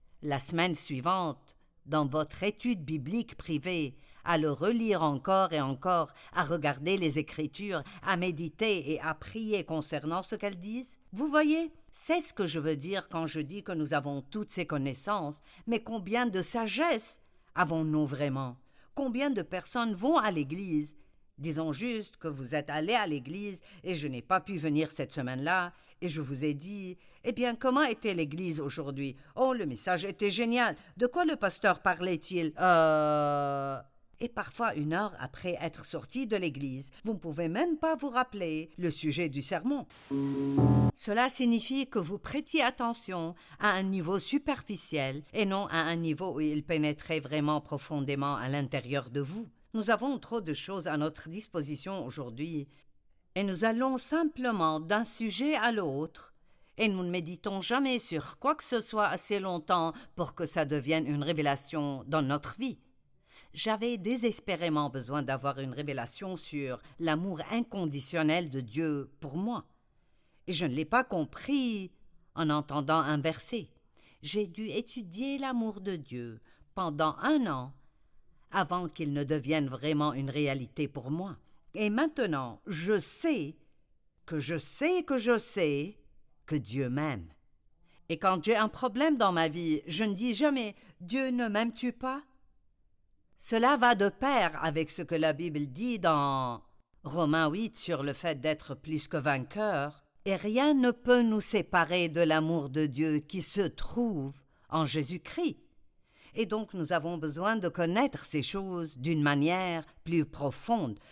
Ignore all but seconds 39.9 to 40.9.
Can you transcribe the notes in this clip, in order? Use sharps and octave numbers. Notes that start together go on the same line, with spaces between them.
C#3
C#3
E1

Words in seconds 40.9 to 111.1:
Cela signifie que vous prêtiez attention à un niveau superficiel et non à un niveau où il pénétrait vraiment profondément à l'intérieur de vous. Nous avons trop de choses à notre disposition aujourd'hui, et nous allons simplement d'un sujet à l'autre, et nous ne méditons jamais sur quoi que ce soit assez longtemps pour que ça devienne une révélation dans notre vie. J'avais désespérément besoin d'avoir une révélation sur l'amour inconditionnel de Dieu pour moi. Et je ne l'ai pas compris en entendant un verset. J'ai dû étudier l'amour de Dieu pendant un an avant qu'il ne devienne vraiment une réalité pour moi. Et maintenant, je sais que je sais que je sais que Dieu m'aime. Et quand j'ai un problème dans ma vie, je ne dis jamais Dieu ne m'aime-tu pas cela va de pair avec ce que la Bible dit dans Romains 8 sur le fait d'être plus que vainqueur, et rien ne peut nous séparer de l'amour de Dieu qui se trouve en Jésus-Christ et donc nous avons besoin de connaître ces choses d'une manière plus profonde.